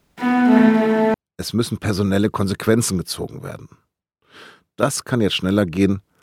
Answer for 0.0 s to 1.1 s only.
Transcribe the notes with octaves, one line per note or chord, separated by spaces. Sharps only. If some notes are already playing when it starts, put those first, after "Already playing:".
B3
A3
A3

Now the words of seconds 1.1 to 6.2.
es müssen personelle Konsequenzen gezogen werden. Das kann jetzt schneller gehen,